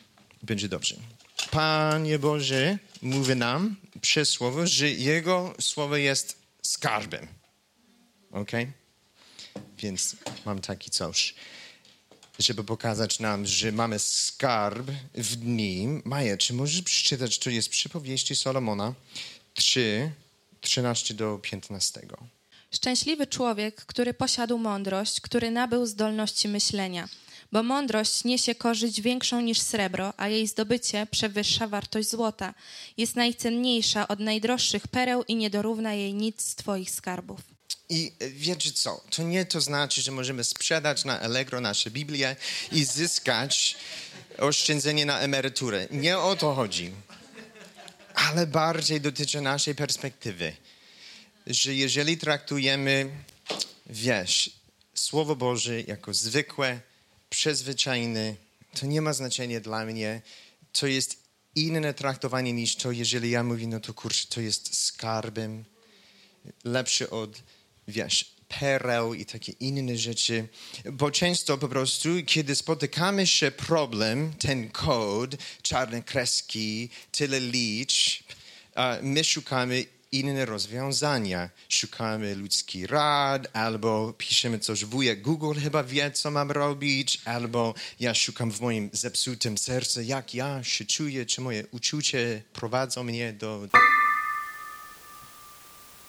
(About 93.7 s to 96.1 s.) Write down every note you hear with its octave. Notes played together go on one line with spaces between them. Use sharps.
D6 D#6 A6 B6 C7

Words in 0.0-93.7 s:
Będzie dobrze. Panie Boże mówi nam przez Słowo, że Jego Słowo jest skarbem. Ok? Więc mam taki coś żeby pokazać nam, że mamy skarb w nim. Maja, czy możesz przeczytać, to jest przypowieści Solomona 3, 13 do 15. Szczęśliwy człowiek, który posiadł mądrość, który nabył zdolności myślenia, bo mądrość niesie korzyść większą niż srebro, a jej zdobycie przewyższa wartość złota. Jest najcenniejsza od najdroższych pereł i nie dorówna jej nic z Twoich skarbów. I wiecie co? To nie to znaczy, że możemy sprzedać na Allegro nasze Biblię i zyskać oszczędzenie na emeryturę. Nie o to chodzi. Ale bardziej dotyczy naszej perspektywy. Że jeżeli traktujemy, wiesz, Słowo Boże jako zwykłe, przyzwyczajne, to nie ma znaczenia dla mnie. To jest inne traktowanie niż to, jeżeli ja mówię, no to kurczę, to jest skarbem, lepszy od, wiesz, pereł i takie inne rzeczy, bo często po prostu, kiedy spotykamy się problem, ten kod, czarne kreski, tyle liczb, my szukamy inne rozwiązania. Szukamy ludzki rad, albo piszemy coś, wujek Google chyba wie, co mam robić, albo ja szukam w moim zepsutym sercu, jak ja się czuję, czy moje uczucie prowadzą mnie do